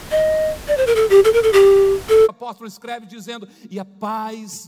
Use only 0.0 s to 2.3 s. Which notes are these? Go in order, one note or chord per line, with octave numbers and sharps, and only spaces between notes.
D#5
D5
C5
A#4
A4
G4
A4
A#4
A4
G4
A4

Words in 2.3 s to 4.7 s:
apóstolo escreve dizendo: E a paz